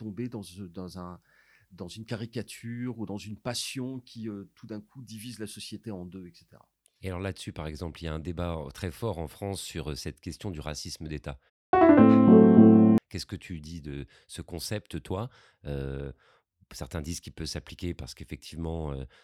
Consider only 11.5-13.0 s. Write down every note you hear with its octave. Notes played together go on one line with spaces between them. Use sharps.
F#4
E4
D4
A2 C4
F#3 A3
A2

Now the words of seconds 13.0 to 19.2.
Qu'est-ce que tu dis de ce concept, toi? Certains disent qu'il peut s'appliquer parce qu'effectivement, euh,